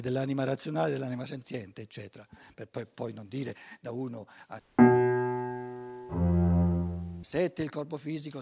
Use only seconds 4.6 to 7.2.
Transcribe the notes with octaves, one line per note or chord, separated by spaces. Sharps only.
B2
F2